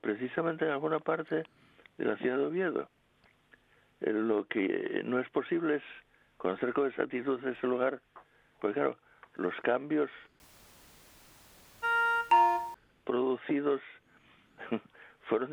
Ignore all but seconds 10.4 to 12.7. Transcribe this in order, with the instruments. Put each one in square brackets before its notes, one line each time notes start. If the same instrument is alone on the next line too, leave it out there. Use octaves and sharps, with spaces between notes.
[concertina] A#4 A#5
[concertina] F4 [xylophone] A#5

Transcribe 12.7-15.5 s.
producidos fueron